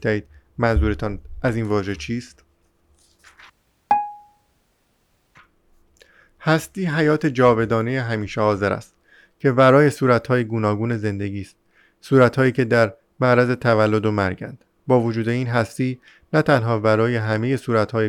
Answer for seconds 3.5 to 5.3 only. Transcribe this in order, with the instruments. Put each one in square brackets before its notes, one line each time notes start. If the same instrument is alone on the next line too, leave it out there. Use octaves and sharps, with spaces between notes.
[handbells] G#5